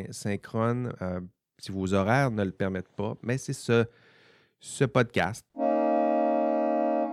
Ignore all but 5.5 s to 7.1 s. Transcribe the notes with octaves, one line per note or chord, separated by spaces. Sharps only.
A#3 C#4 D#4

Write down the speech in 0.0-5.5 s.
synchrone, euh, si vos horaires ne le permettent pas, mais c'est ce, ce podcast.